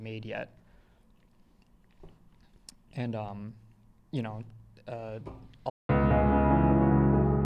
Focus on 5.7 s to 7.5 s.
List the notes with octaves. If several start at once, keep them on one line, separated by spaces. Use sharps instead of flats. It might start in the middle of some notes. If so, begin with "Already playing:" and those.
C#2 B3
C#2 G#3
C#3 B3
E4
E3 C#4
C#2
F#4
C#2
B1 G#4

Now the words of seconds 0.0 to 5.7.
made yet. And um, you know, uh, a